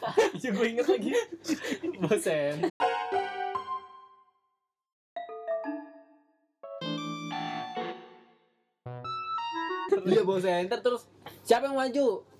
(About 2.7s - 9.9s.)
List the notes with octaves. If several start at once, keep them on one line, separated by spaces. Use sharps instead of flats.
A#4 C5 F#5 G#5 A#5
G4 F#5 G5
C6
F5
A4
E5 D6
D4 D#4 A5
C#5 E5
E3 A3 D4 C5
D6
A#2 F#5 G5 A5
F3 A#3 F#4 A4 B4
B2
E6
A#5
E4
F#4